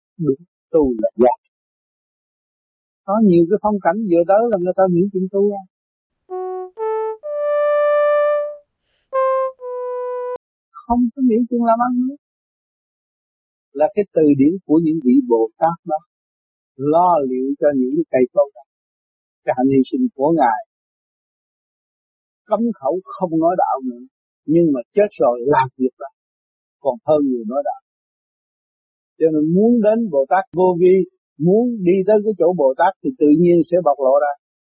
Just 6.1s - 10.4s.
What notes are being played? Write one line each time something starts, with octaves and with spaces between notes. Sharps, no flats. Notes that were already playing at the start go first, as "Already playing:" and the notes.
F#4
A4
D5
C5
B4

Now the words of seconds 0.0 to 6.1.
đúng tu là giác có nhiều cái phong cảnh vừa tới là người ta nghĩ chuyện tu à.